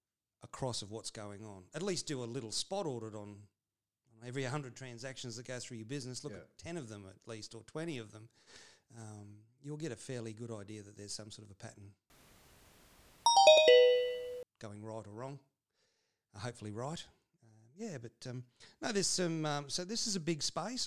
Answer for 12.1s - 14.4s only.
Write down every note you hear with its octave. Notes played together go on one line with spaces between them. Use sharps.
A#5
G5
D#5
D#5
B4